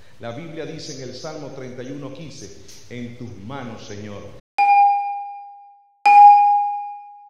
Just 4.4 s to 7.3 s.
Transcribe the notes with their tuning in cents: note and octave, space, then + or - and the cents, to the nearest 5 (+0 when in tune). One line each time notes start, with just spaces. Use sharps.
G#5 -45
G#5 -20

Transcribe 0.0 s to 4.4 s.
La Biblia dice en el Salmo 31, 15, en tus manos, Señor,